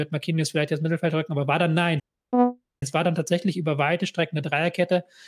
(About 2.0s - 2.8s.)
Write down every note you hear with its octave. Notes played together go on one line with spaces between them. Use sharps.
B3